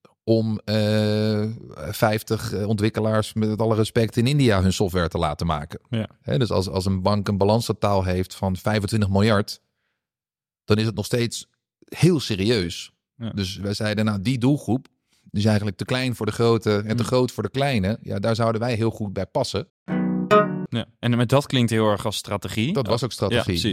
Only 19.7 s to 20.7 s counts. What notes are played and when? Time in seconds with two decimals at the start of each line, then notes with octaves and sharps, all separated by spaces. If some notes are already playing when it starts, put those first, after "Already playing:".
19.88 F#2 D#3 F#3 B3
20.31 D#2 D3 F#3 G#3